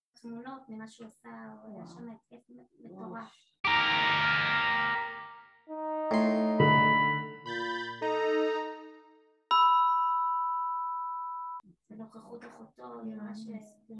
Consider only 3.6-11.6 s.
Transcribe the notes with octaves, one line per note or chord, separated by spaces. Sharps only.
G4 A#4
D#4
A2 C6
D3 B5
A#2 B5 G6 A6
D#4 A4 A#5
B5 E6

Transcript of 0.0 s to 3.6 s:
תמונות ממה שהוא עשה, הוא היה שם התקף מטורף,